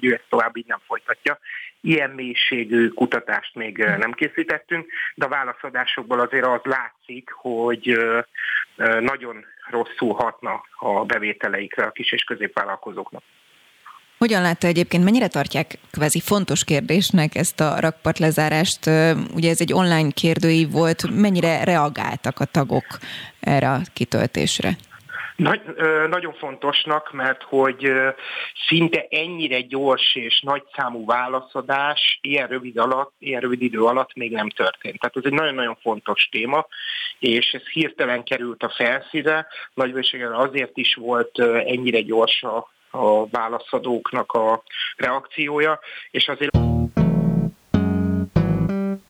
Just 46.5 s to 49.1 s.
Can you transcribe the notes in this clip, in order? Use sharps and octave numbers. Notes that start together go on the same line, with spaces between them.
D#2 A#2
F1 E3 F#3 A3
F#2 G#3
G#1 E3 F#3
G3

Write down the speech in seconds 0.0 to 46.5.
ő ezt tovább így nem folytatja. Ilyen mélységű kutatást még nem készítettünk, de a válaszadásokból azért az látszik, hogy nagyon rosszul hatna a bevételeikre a kis és középvállalkozóknak. Hogyan látta egyébként, mennyire tartják kvázi fontos kérdésnek ezt a rakpart lezárást? Ugye ez egy online kérdőív volt, mennyire reagáltak a tagok erre a kitöltésre? Nagy, nagyon fontosnak, mert hogy szinte ennyire gyors és nagyszámú válaszadás ilyen rövid, alatt, ilyen rövid idő alatt még nem történt. Tehát ez egy nagyon-nagyon fontos téma, és ez hirtelen került a felszíre, nagy azért is volt ennyire gyors a a válaszadóknak a reakciója, és azért